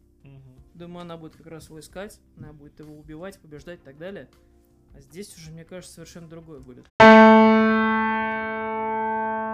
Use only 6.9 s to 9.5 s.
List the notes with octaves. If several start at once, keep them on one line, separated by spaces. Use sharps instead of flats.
A3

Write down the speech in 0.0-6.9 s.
Мгм. Думаю, она будет как раз его искать, она будет его убивать, побеждать и так далее. А здесь уже, мне кажется, совершенно другое будет.